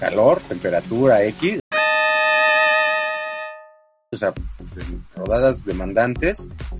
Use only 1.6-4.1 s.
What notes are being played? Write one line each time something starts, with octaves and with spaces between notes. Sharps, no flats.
D#5 A5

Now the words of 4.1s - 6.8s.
o sea, en rodadas demandantes,